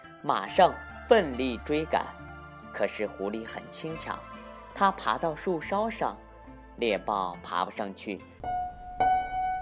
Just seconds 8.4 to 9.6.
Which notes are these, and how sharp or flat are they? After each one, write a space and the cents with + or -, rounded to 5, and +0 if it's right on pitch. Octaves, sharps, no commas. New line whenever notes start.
F#5 -35
F#5 +10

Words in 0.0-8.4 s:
马上奋力追赶。可是狐狸很轻巧，它爬到树梢上，猎豹爬不上去，